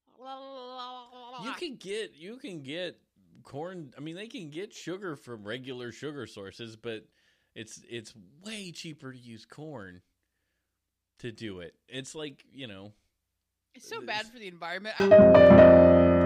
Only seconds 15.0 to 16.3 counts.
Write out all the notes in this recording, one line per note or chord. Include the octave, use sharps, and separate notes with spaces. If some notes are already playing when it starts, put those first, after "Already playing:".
Already playing: G3
D#5
F2
D5
F2
D#5